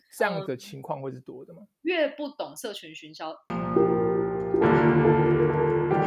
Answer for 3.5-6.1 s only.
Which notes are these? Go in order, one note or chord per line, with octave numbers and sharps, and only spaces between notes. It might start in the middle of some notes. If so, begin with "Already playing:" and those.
Already playing: C2 A#2 F3 A#3
G4 A#4
G4
D#2 D3 G3 A#3 F4 A4
F4 A4
A4
A#4
F4 A4
D#3 G3 D4 G4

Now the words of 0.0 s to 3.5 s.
这样的情况会是多的吗？越不懂社群行销。